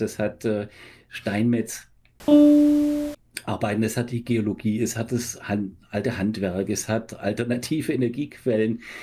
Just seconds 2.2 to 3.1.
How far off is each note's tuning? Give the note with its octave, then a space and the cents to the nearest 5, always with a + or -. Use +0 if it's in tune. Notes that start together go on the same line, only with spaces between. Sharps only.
D4 +5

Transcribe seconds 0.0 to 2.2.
Das hat äh, Steinmetz